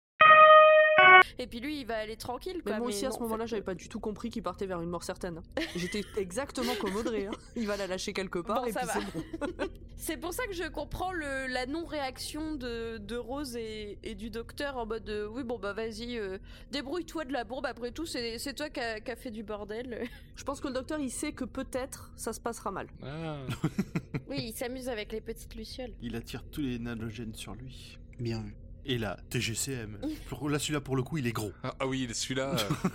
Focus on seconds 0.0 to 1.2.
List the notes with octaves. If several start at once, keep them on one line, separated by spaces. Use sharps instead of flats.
D#5
F#4